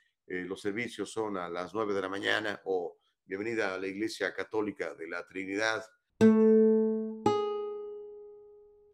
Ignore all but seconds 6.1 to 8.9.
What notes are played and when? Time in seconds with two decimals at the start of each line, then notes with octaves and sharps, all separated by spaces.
6.21 A3
7.26 G#4